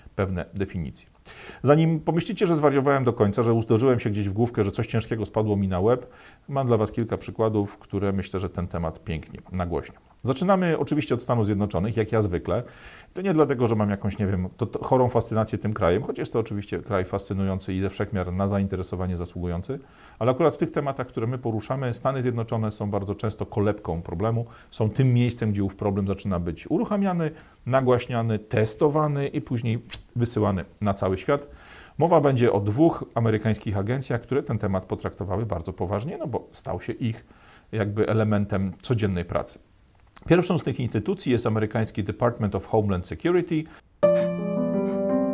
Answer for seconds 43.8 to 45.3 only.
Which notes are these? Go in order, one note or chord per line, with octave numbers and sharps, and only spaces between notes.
F3 D5
F3
G#3
B3
G3
G3
C4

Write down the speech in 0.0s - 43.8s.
pewne definicje. Zanim pomyślicie, że zwariowałem do końca, że uderzyłem się gdzieś w główkę, że coś ciężkiego spadło mi na łeb, mam dla Was kilka przykładów, które myślę, że ten temat pięknie nagłośnią. Zaczynamy oczywiście od Stanów Zjednoczonych, jak ja zwykle. To nie dlatego, że mam jakąś, nie wiem, to, to chorą fascynację tym krajem, choć jest to oczywiście kraj fascynujący i ze wszechmiar na zainteresowanie zasługujący, ale akurat w tych tematach, które my poruszamy, Stany Zjednoczone są bardzo często kolebką problemu, są tym miejscem, gdzie ów problem zaczyna być uruchamiany, nagłaśniany, testowany i później wysyłany na cały świat. Mowa będzie o dwóch amerykańskich agencjach, które ten temat potraktowały bardzo poważnie, no bo stał się ich jakby elementem codziennej pracy. Pierwszą z tych instytucji jest amerykański Department of Homeland Security,